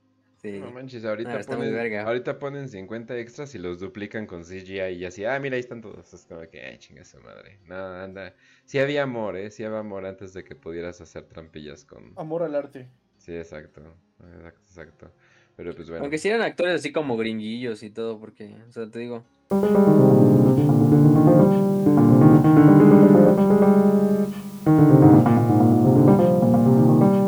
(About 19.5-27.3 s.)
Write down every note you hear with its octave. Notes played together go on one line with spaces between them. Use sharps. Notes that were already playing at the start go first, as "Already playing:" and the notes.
G3
G#3
G3
D#3
C3
A#2
D3
C3
C3
D3
A#2
D3
D3
D#3
D#3
F3
G3
D3
A#2
C3
D#3
D3
D#3
D3
G3
G#3
G3
G3
F3
G3
G3
G#3
G3
D#3
D3
C3
G#2
A#2
A#2
A#2
G#2
A#2
A#2
C3
D3
G3
F3
A#2
A#2
C3
D#3
D#3
G3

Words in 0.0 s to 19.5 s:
Sí. No manches, ahorita, Ah, ponen, verga. ahorita ponen 50 extras y los duplican con CGI y así, ah, mira, ahí están todos. Es como que, ay, chinga su madre. No, anda. Sí había amor, ¿eh? Sí había amor antes de que pudieras hacer trampillas con... Amor al arte. Sí, exacto. Exacto, exacto. Pero pues bueno. Aunque sí eran actores así como gringuillos y todo, porque, o sea, te digo,